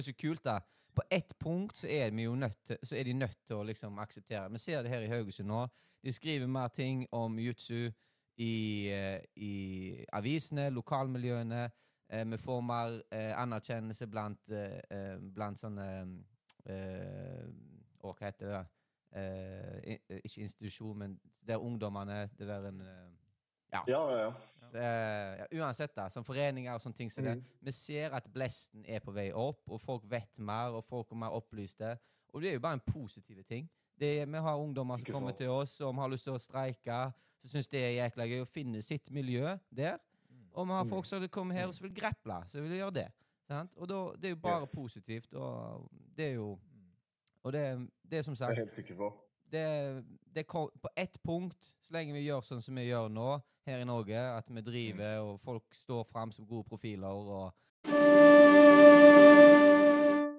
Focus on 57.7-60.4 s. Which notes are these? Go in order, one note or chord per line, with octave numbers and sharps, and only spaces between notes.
D4 D5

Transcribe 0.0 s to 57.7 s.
er så kult, da. På ett punkt så er, vi jo nødt så er de nødt til å liksom akseptere Vi ser det her i Haugesund nå. De skriver mer ting om jutsu i, eh, i avisene, lokalmiljøene. Eh, vi får mer eh, anerkjennelse blant, blant sånne Å, hva heter det? da? Ikke institusjon, men der ungdommene Det der en Ja, ja, ja. eh, ja, Uansett, da, som foreninger og sånne ting det. Mm. Vi ser at blesten er på vei opp, og folk vet mer, og folk er mer opplyste. Og det er jo bare en positiv ting. Det er, vi har ungdommer som kommer til oss og har lyst til å streike, som syns det er jækla gøy å finne sitt miljø der. Og vi har folk som kommer her og som vil greple, som vil gjøre det. Sant? Og da, det er jo bare Yes. positivt, og det er jo Og det, det er som Det er sagt jeg helt sikker på. det, det på ett punkt, så lenge vi gjør sånn som vi gjør nå her i Norge, at vi driver og folk står fram som gode profiler og